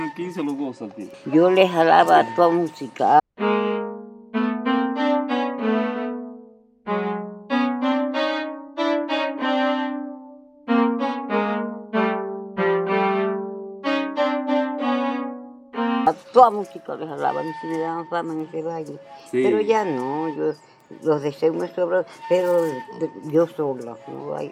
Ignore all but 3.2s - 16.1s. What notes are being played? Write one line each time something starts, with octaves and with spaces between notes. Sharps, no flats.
G#3 A#3
A3 B3
A#3 C4
C4 D4
B3 C#4
A3 B3
F#3 G#3
B3 C#4
C4 D4
C#4 D#4
D4 E4
C#4 D#4
C4 D4
A#3 C4
B3 C#4
G#3 A#3
G3 A3
F3 G3
G3 A3
C#4 D#4
C4 D4
C4 D4
B3 C#4
A#3 C4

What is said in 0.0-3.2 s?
aquí se lo goza, tío. Yo les jalaba a toda música,